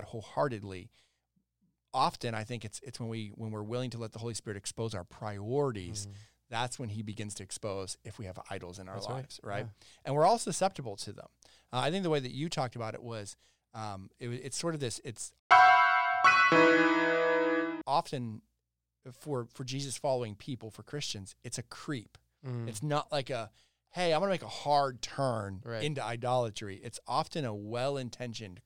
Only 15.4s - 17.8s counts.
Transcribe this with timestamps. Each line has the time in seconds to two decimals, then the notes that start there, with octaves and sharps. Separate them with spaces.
15.51 F5 F#5 B5 C#6 E6 G6
16.24 C#6 E6 F#6 B6 D#7
16.52 E3 D#4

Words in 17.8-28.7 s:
often for for Jesus following people for Christians. It's a creep. Mm. It's not like a, hey, I'm going to make a hard turn Right. into idolatry. It's often a well-intentioned,